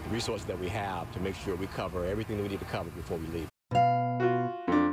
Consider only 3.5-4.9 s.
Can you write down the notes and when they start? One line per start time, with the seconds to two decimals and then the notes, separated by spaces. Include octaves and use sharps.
3.71 B2 F5
4.20 F4 F#4
4.68 F2 D4